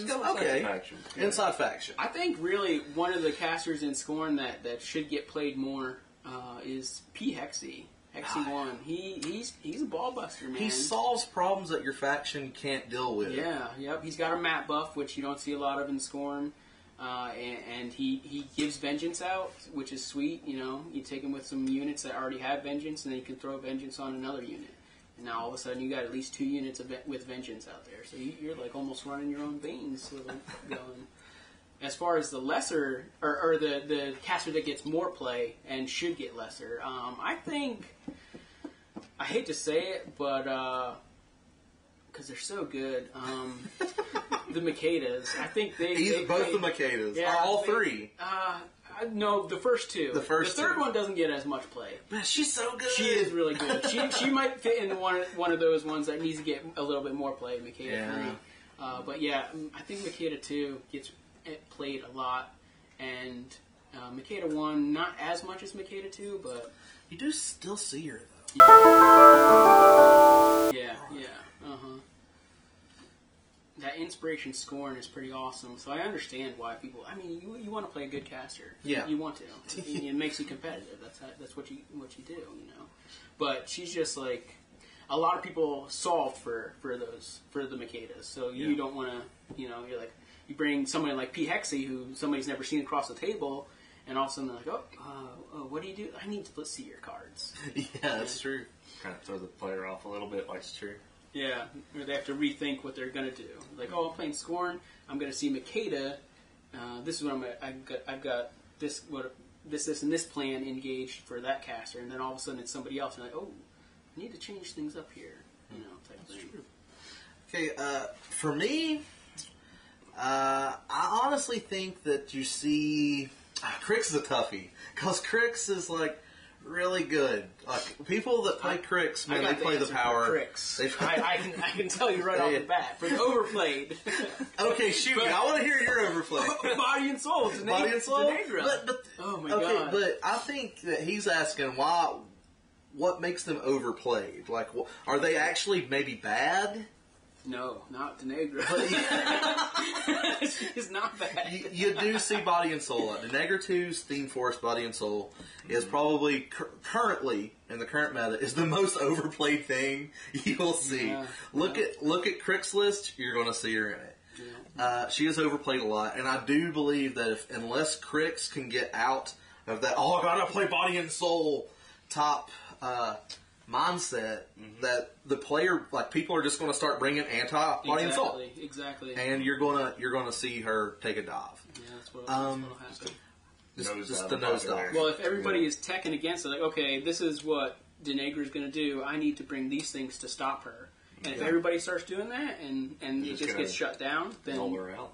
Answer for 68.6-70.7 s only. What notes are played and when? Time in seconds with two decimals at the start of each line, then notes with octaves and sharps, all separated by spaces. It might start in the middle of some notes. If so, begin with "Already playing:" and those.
Already playing: C5 E5
68.68 A4
68.84 E4
69.01 C5
69.17 D5
69.33 D4
69.49 A3
69.65 G4
69.81 D5
69.98 D4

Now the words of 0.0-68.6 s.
let's go inside Okay. the factions. Yeah. Inside faction. I think really one of the casters in Skorne that, that should get played more uh, is P Hexy. Hexy one. He he's he's a ball buster man. He solves problems that your faction can't deal with. Yeah, yep. He's got a map buff, which you don't see a lot of in Skorne. Uh, and, and he, he gives vengeance out, which is sweet. You know, you take him with some units that already have vengeance, and then you can throw vengeance on another unit. And now all of a sudden, you got at least two units ve- with vengeance out there. So you, you're like almost running your own veins going. As far as the lesser, or, or the the caster that gets more play and should get lesser, um, I think. I hate to say it, but because they're so good. Um, the Makedas, I think they, Either, they both play- the Makedas. Yeah, all they- three. Uh, I- no, the first two. The first The third two. one doesn't get as much play. Man, she's so good. She is really good. she she might fit into one one of those ones that needs to get a little bit more play. Makeda Yeah. three, uh, but yeah, I think Makeda two gets it played a lot, and uh, Makeda one not as much as Makeda two, but You do still see her though.